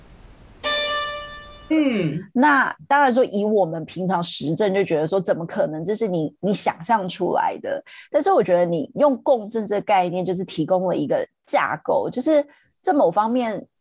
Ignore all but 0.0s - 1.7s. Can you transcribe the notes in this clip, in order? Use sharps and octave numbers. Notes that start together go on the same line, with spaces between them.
D5